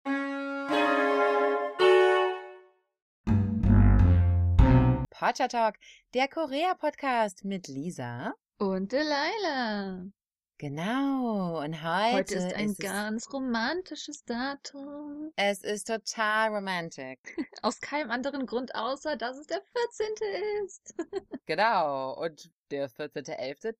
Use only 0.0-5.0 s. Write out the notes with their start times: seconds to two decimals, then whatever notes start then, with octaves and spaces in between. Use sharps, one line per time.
0.06 C#4
0.68 D4 D#4 G#4 D5 F5 C6
1.80 F#4 A4 D5 G#5 A#5
3.27 G2 A3
3.63 G1 A#3
3.99 F2
4.59 B1 C3